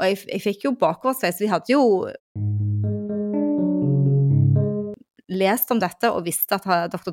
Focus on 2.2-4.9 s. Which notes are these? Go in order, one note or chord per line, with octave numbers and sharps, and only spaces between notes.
G#2
G#2
G#3
G#3
D4
F#3
C#3
C#3
G#2
G#3